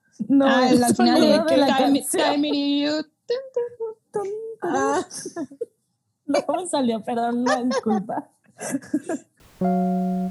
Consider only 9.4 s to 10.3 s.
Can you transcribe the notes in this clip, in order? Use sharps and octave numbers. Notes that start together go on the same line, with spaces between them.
F#3 F5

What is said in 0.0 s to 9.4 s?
No, ah, el final sonido de de la Time, canción. Time It You. Tum, Ah, No me salió, perdón, una disculpa.